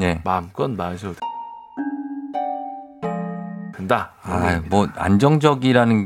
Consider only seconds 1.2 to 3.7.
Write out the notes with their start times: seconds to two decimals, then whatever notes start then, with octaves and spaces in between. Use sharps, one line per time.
1.22 A5 A#5
1.77 C#4 D4
2.34 D5 F#5 G5
3.03 F3 G#3 A4 D5 G#5 A#6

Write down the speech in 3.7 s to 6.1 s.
된다. 아, 뭐 안정적이라는